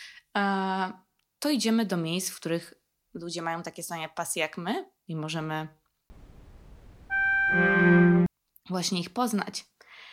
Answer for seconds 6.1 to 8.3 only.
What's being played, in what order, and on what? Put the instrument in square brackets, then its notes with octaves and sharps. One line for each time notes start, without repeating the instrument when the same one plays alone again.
[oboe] G5
[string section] F3 G3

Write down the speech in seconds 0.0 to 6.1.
e, to idziemy do miejsc, w których ludzie mają takie same pasje jak my i możemy